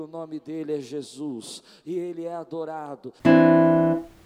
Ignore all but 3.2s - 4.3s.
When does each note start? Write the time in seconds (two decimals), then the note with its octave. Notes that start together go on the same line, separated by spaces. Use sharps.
3.25 E3 C4 D4 E4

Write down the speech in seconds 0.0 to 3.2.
o nome dele é Jesus, e ele é adorado.